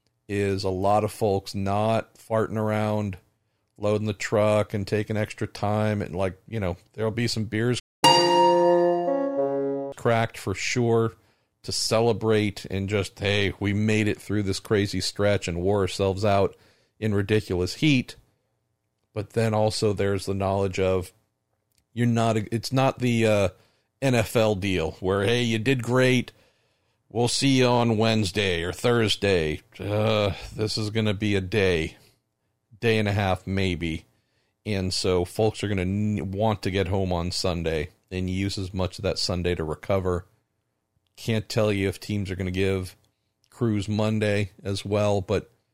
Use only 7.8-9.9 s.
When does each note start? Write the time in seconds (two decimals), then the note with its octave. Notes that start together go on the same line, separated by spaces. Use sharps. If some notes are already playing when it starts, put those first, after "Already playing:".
8.04 F3 A#5
9.07 C#4
9.38 C#3